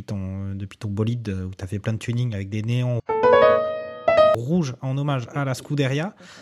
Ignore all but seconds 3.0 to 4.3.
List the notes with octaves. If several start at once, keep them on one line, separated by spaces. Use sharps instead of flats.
A4
B4
C#5
D#5
E5
D#5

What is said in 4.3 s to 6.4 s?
rouges en hommage à la Scuderia.